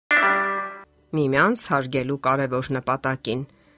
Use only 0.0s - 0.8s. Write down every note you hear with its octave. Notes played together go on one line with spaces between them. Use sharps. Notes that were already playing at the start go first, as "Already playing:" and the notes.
D4
E4
G3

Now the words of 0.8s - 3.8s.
միմյանց հարգելու կարևոր նպատակին,